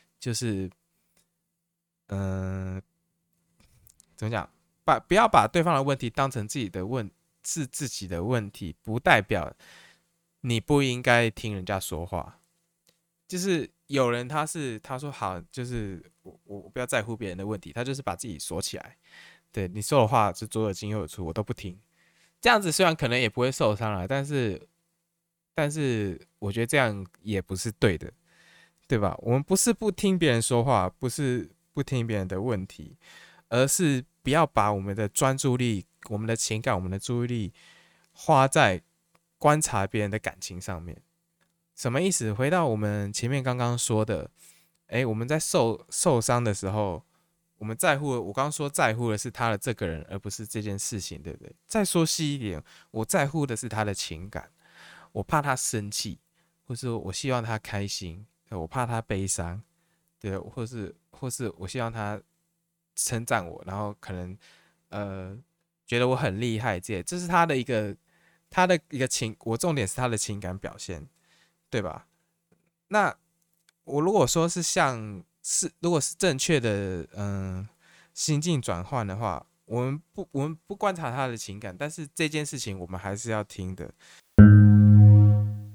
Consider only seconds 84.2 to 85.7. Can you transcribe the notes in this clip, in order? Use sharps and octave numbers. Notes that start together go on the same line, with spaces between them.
G#2